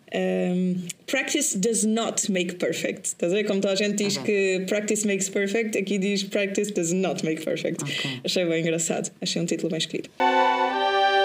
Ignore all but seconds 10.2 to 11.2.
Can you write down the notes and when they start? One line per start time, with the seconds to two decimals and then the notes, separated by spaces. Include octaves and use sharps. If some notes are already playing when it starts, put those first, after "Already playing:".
Already playing: C4 F#4 B4 F#5 A5
10.73 G4 D5 G5